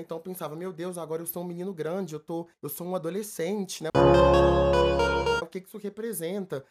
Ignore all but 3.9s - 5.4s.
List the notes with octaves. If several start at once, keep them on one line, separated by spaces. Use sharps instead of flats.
C#2 C#3 F3 B4
C5
C#5
B4
A#4
A#4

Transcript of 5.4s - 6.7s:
O que isso representa?